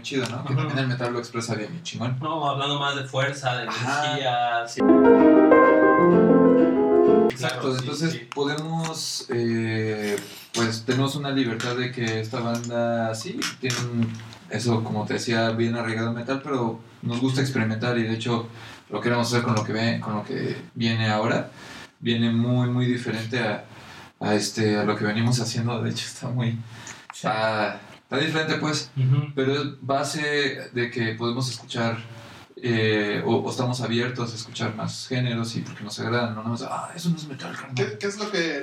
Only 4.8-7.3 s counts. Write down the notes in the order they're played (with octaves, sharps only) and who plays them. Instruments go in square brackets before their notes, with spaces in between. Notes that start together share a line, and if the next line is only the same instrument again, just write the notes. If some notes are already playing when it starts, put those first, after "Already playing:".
Already playing: [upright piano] G#3 C4
E4
A#4
D#4
G4
C5
D#4
G4
F3
A3
C4
B4
E4
G#4
F4
A3